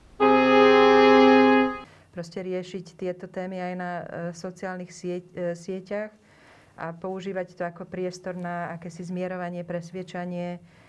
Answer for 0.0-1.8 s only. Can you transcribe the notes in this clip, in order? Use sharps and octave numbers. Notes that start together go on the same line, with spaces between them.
C3 C4 G#4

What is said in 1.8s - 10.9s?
proste riešiť tieto témy aj na e, sociálnych sieť, e, sieťach a používať to ako priestor na akési zmierovanie, presviečanie.